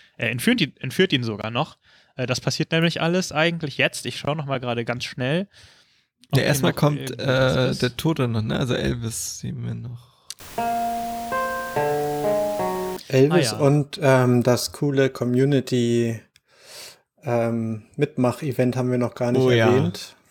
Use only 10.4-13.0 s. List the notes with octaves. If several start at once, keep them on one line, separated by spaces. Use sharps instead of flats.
A#3
C5
D3
G#3
F#3